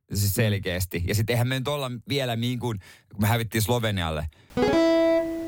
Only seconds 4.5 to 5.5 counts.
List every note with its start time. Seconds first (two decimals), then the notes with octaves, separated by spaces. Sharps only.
4.57 B3
4.62 G#4
4.68 C#4
4.73 E4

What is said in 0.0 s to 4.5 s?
siis selkeästi. Ja sitten eihän me nyt olla vielä niin kuin, kun me hävittiin Slovenialle,